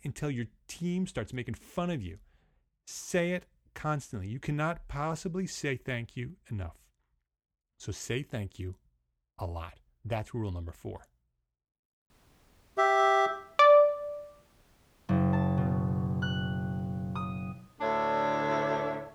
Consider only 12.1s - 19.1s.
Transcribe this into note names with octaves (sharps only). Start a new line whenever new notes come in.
G4 E5
D5
F#1
A5
B2
F#6
D#6
D2 A2 D3 D4 C#5 E5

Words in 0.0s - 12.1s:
until your team starts making fun of you. Say it constantly. You cannot possibly say thank you enough. So say thank you a lot. That's rule number four.